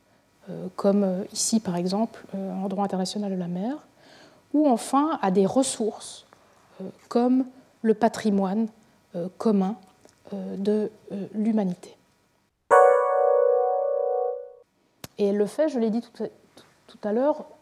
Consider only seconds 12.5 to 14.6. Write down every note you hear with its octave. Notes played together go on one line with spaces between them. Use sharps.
A#4 B4 C#5 D5 F#5